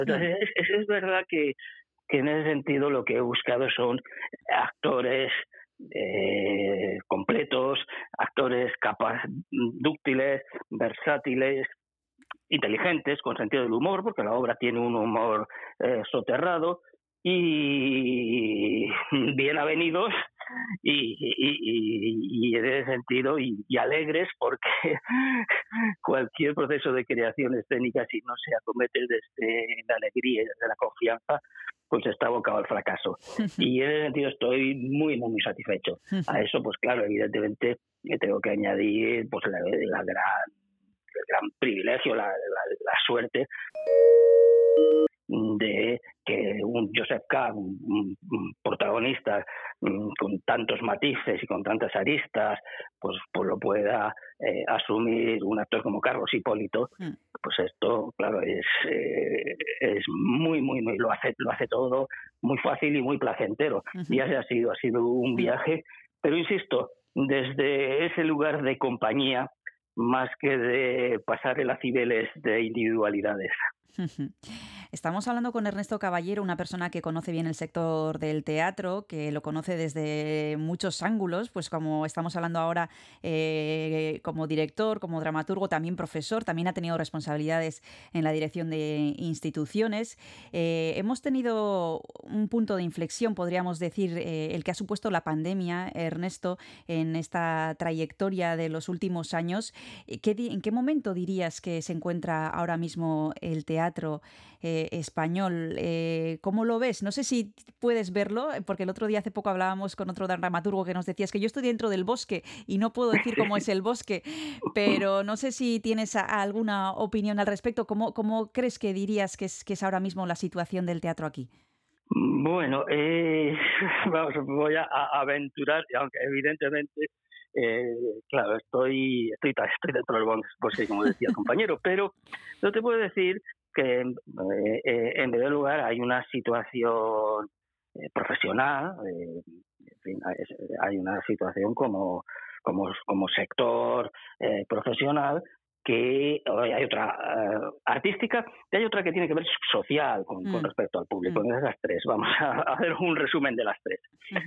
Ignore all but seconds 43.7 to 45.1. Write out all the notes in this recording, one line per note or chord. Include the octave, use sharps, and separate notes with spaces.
D#5
A#4 C#5
D#4
D#4